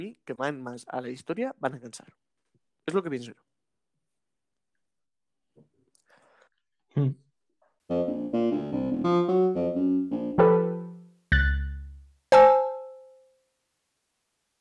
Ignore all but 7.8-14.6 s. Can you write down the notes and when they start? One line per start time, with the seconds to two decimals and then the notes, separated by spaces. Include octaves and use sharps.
7.90 F2
8.07 A#1
8.33 A#2
8.51 D2
8.72 C2
8.91 E1
9.04 F3
9.28 F#3
9.55 F2
9.75 F#2
10.11 A#1
10.38 F3 G4 A4 B4
11.32 C#2 F#6 A6
12.32 C5 G#5 A5 E6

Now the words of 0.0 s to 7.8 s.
mí, que van más a la historia, van a cansar. Es lo que pienso yo. Mm.